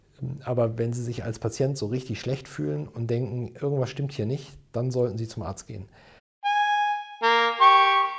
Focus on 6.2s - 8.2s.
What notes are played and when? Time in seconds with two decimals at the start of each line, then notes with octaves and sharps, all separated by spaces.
6.45 G#5
7.23 A#3
7.61 G4 C#6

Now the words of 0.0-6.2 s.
Aber wenn Sie sich als Patient so richtig schlecht fühlen und denken, irgendwas stimmt hier nicht, dann sollten Sie zum Arzt gehen.